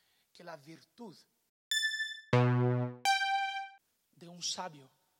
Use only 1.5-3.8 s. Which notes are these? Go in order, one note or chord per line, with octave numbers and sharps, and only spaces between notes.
A6
B2
G5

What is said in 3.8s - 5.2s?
de un sabio